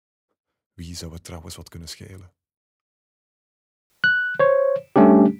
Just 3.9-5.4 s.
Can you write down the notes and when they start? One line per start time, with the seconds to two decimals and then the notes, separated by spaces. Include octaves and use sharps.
4.04 F#6
4.40 C5 C#5
4.96 G3 A3 C#4 D4 G4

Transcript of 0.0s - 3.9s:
Wie zou het trouwens wat kunnen schelen?